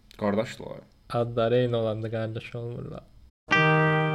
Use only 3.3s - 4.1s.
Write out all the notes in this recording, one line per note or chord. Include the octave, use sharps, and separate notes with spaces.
D#3 G4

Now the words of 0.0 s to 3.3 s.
Qardaşlar. Adları eyni olanda qardaş olmurlar.